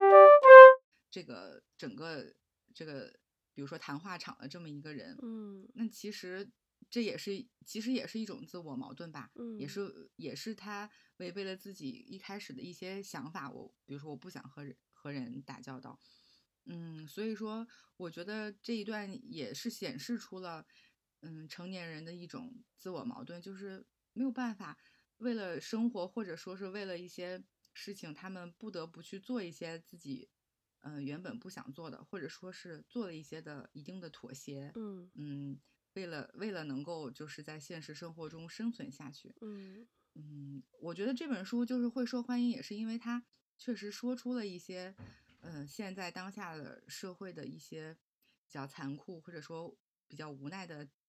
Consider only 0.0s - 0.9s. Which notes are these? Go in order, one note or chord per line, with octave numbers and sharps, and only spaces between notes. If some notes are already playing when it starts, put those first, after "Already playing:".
Already playing: G4
D5
C5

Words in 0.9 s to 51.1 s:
这个整个。这个，比如说谈话场的这么一个人，嗯，那其实这也是，其实也是一种自我矛盾吧，嗯，也是，也是他违背了自己一开始的一些想法。我比如说，我不想和人和人打交道，嗯，所以说，我觉得这一段也是显示出了，嗯，成年人的一种自我矛盾，就是没有办法为了生活，或者说是为了一些事情，他们不得不去做一些自己。嗯，原本不想做的，或者说是做了一些的一定的妥协，嗯。嗯，为了为了能够就是在现实生活中生存下去，嗯。嗯，我觉得这本书就是会受欢迎，也是因为它确实说出了一些，嗯，现在当下的社会的一些比较残酷或者说比较无奈的